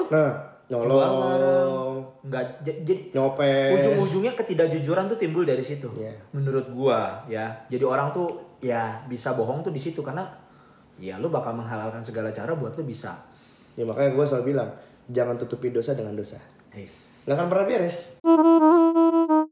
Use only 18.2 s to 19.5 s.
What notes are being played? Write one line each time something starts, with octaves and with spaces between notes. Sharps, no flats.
E4
D#4
E4
D#4
F4
E4
E4
E4
D#4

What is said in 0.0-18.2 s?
Nah, nyolong, Nggak jadi nyopet. ujung-ujungnya ketidakjujuran tuh timbul dari situ. Iya. Menurut gua ya. Jadi orang tuh ya bisa bohong tuh di situ karena ya lu bakal menghalalkan segala cara buat lu bisa. Ya makanya gue selalu bilang, jangan tutupi dosa dengan dosa. Yes. Nggak akan pernah beres.